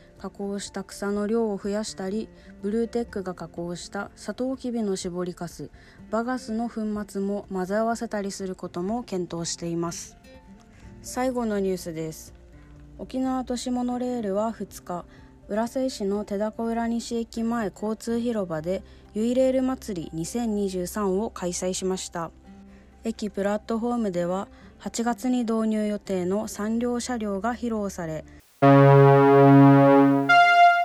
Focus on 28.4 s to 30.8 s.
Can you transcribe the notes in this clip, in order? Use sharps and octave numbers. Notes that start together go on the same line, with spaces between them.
C#3
F5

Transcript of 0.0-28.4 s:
加工した草の量を増やしたりブルーテックが加工したサトウキビの搾りかすバガスの粉末も混ぜ合わせたりすることも検討しています。最後のニュースです。沖縄都市モノレールは2日 浦添市の手高浦西駅前交通広場で ユイレール祭り2023を開催しました。駅プラットフォームでは 8月に導入予定の3両車両が披露され